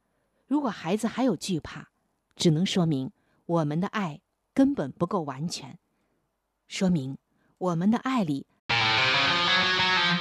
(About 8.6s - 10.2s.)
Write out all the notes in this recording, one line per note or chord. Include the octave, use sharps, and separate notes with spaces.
A#2
A2
C3
C#3
F#3
F3
F#3
F#3
F#3
F3